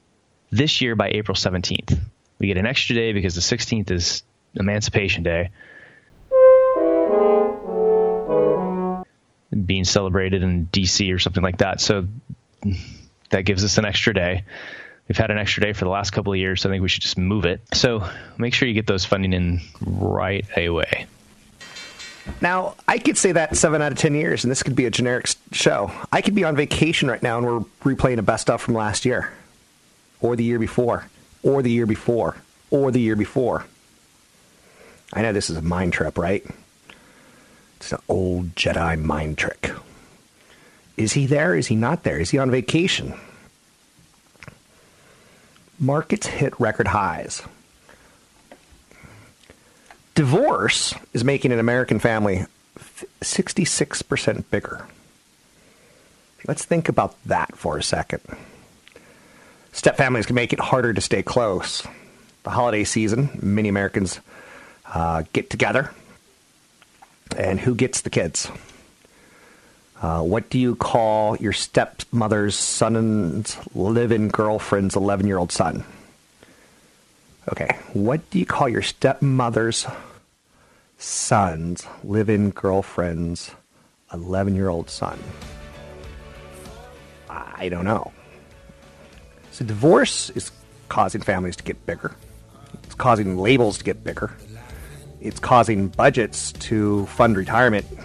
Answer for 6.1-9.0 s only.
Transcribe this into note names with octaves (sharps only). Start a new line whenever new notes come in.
C5
E4 G4 B4 C#5 D#5
G#3 A#3 C4 G#4 A4
F#3 A3 G4 A4
D#3 G#3 A3 B4 C#5
F#3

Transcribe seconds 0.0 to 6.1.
this year by April 17th. We get an extra day because the 16th is Emancipation Day